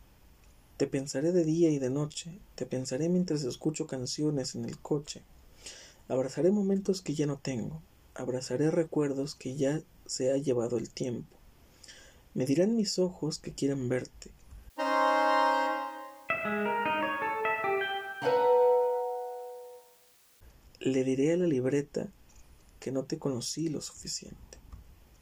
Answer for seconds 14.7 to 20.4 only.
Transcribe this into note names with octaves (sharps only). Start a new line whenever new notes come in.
C#4 D#4 C5 A#5 C6
E5
G#3
A#4
D#4
C#5
A4
E5
G4
G5
B4 D#5 E5 F#5 A5 A#5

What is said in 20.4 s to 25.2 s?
Le diré a la libreta que no te conocí lo suficiente.